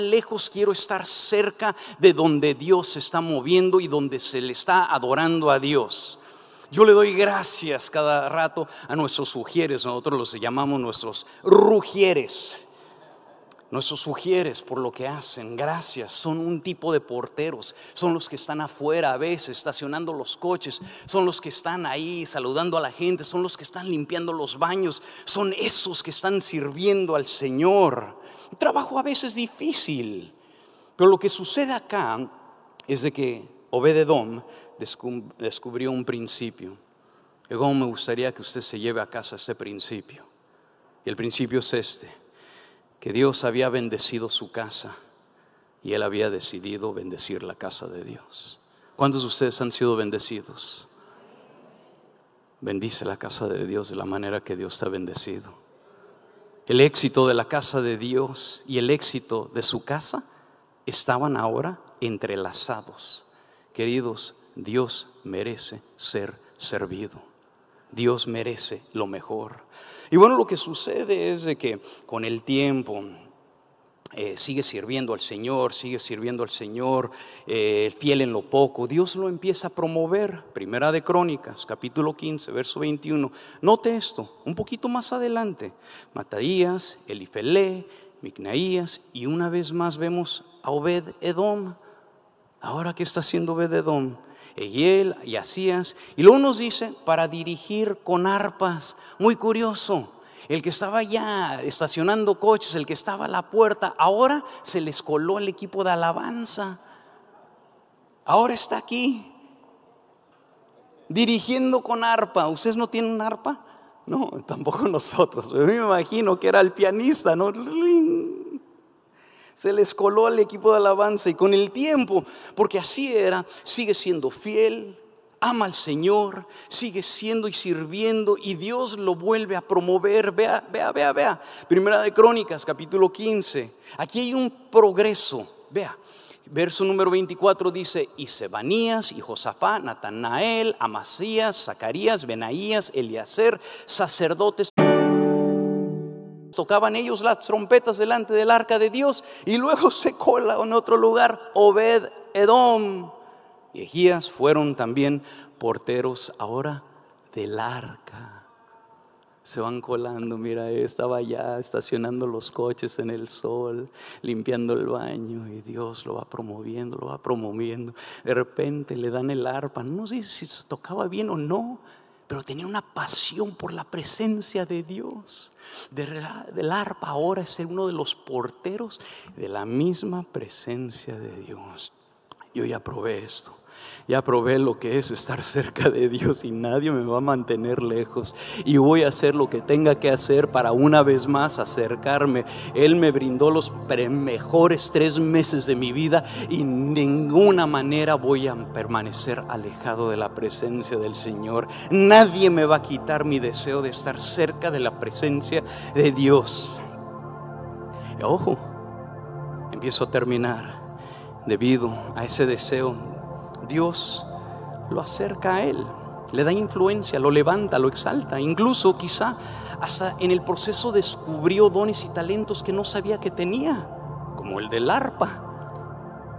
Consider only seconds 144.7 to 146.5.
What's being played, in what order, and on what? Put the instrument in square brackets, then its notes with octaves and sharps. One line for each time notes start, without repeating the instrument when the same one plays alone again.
[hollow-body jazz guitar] D#3 G3 D4 F#4 A4 D5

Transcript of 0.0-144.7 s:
lejos, quiero estar cerca de donde Dios se está moviendo y donde se le está adorando a Dios. Yo le doy gracias cada rato a nuestros sugieres, nosotros los llamamos nuestros rugieres. Nuestros sugieres por lo que hacen, gracias, son un tipo de porteros, son los que están afuera a veces estacionando los coches, son los que están ahí saludando a la gente, son los que están limpiando los baños, son esos que están sirviendo al Señor. Trabajo a veces difícil, pero lo que sucede acá es de que Obededom descubrió un principio. Y cómo me gustaría que usted se lleve a casa este principio. Y el principio es este, que Dios había bendecido su casa y él había decidido bendecir la casa de Dios. ¿Cuántos de ustedes han sido bendecidos? Bendice la casa de Dios de la manera que Dios te ha bendecido. El éxito de la casa de Dios y el éxito de su casa estaban ahora entrelazados. Queridos, Dios merece ser servido. Dios merece lo mejor. Y bueno, lo que sucede es de que con el tiempo eh, sigue sirviendo al Señor, sigue sirviendo al Señor, eh, fiel en lo poco. Dios lo empieza a promover. Primera de Crónicas, capítulo 15, verso 21. Note esto, un poquito más adelante. Mataías, Elifelé, Micnaías y una vez más vemos a Obed Edom. Ahora, ¿qué está haciendo Obed Edom? Egiel y Asías. Y luego nos dice, para dirigir con arpas. Muy curioso. El que estaba ya estacionando coches, el que estaba a la puerta, ahora se les coló el equipo de alabanza. Ahora está aquí, dirigiendo con arpa. ¿Ustedes no tienen arpa? No, tampoco nosotros. Yo me imagino que era el pianista, ¿no? Se les coló al equipo de alabanza y con el tiempo, porque así era, sigue siendo fiel, ama al Señor, sigue siendo y sirviendo y Dios lo vuelve a promover. Vea, vea, vea, vea. Primera de Crónicas, capítulo 15. Aquí hay un progreso. Vea, Verso número 24 dice, y Sebanías, y Josafá, Natanael, Amasías, Zacarías, Benaías, Eliaser, sacerdotes,